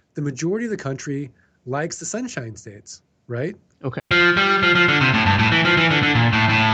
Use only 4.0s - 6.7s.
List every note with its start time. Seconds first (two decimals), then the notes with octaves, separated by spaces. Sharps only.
4.11 F3
4.37 G3
4.63 F3
4.75 F3
4.88 D3
5.01 C3
5.14 A2
5.26 G2
5.39 A2
5.52 E3
5.65 F3
5.77 E3
5.91 D3
6.03 D3
6.15 A#2
6.33 A2
6.49 A2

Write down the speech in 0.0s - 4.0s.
the majority of the country likes the sunshine states, right? Okay.